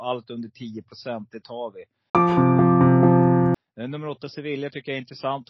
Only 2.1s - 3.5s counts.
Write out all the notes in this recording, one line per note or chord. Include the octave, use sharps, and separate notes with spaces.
F3 D6
C3
F3
C3
F3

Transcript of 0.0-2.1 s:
Allt under 10 procent. Det tar vi.